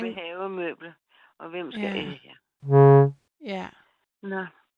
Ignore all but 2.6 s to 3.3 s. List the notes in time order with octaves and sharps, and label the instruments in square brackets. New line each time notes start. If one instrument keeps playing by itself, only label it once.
[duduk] C#3